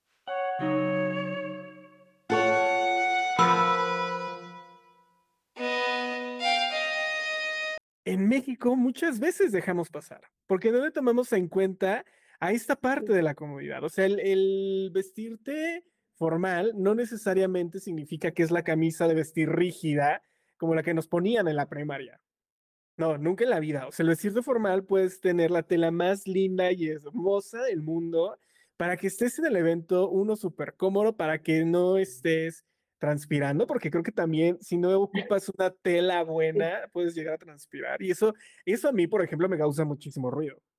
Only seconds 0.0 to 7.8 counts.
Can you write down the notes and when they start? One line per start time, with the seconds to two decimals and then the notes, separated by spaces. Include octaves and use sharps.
0.28 C#5 F#5
0.59 C#3 F#3 D#4 C#5
2.30 F4 A4 C#5 F#5
3.39 F3 A#4 B4 B5 E6
5.57 B3 D#5
6.41 F5 G5
6.72 D#5